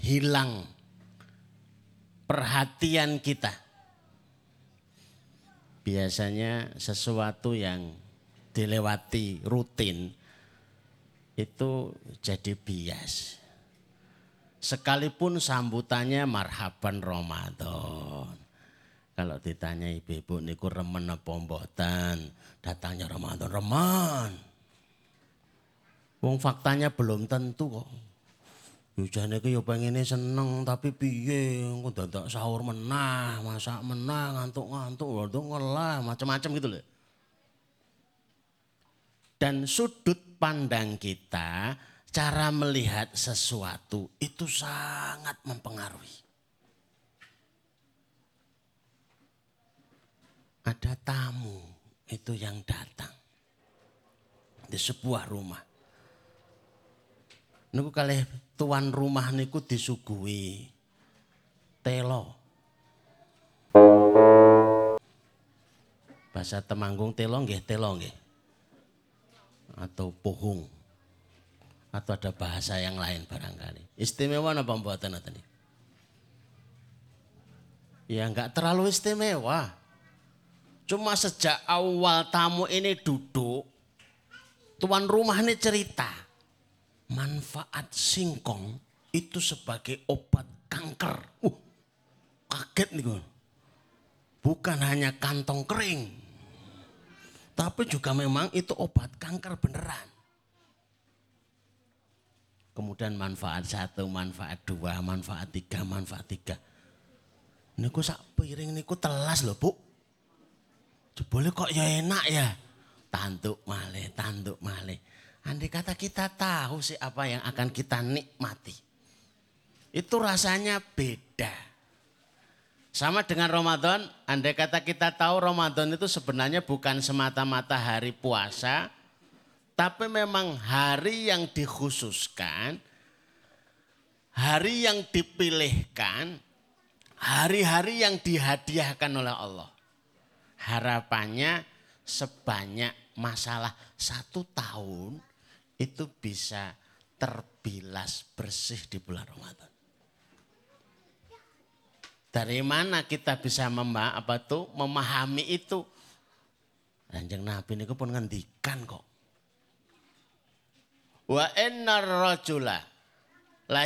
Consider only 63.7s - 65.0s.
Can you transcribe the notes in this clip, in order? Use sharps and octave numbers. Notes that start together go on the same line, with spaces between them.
G#2
A2